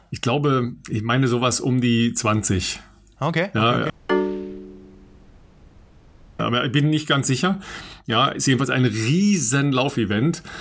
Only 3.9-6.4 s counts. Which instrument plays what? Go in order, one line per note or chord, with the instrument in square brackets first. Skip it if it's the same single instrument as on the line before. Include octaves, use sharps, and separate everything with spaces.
[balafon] G3 D4 F#4 A4